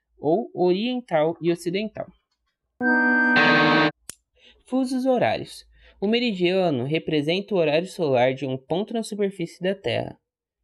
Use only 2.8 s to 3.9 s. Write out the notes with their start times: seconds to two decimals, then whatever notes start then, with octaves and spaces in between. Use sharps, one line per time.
2.81 B3 D4 D#4 G6
3.36 D3 D#3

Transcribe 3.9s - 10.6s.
Fusos horários. O meridiano representa o horário solar de um ponto na superfície da Terra.